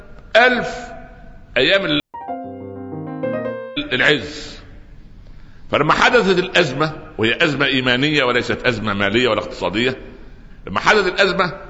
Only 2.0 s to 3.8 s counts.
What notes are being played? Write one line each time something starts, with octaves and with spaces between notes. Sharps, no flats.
A#5
G5
C4 C5 F5
G2
G2
C4
D#3
C4
A#2 C5
A#3 D#5
C5